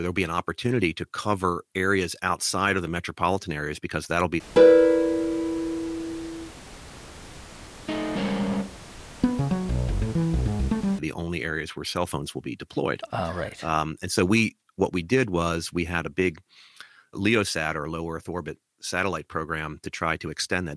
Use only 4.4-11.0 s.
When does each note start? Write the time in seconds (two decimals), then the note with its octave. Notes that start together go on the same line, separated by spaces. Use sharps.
4.56 E4 A#4 B4 D5
7.89 A3 D#4
8.15 G3 G#3 C#4 A#4 C5 C#5
9.23 B3
9.39 C#3
9.51 F#3
9.69 B1
9.89 F#1
10.02 A2
10.15 E3
10.34 B1
10.46 G#2
10.59 C2
10.71 A3
10.83 G3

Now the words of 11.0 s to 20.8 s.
the only areas where cell phones will be deployed. Oh, right. Um, and so we, what we did was we had a big LeoSat or low Earth orbit satellite program to try to extend that.